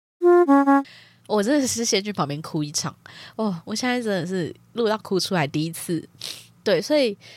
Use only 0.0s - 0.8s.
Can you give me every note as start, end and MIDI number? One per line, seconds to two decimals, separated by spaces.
0.22 0.42 65
0.47 0.64 61
0.66 0.77 61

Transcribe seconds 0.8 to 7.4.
我真的是先去旁边哭一场哦！我现在真的是录到哭出来第一次，对，所以